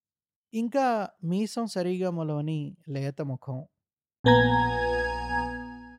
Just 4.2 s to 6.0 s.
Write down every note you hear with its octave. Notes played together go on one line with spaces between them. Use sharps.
A#1 A#2 B3 G#5 A#5 G#6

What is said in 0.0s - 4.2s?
ఇంకా మీసం సరిగా మొలవని లేత ముఖం.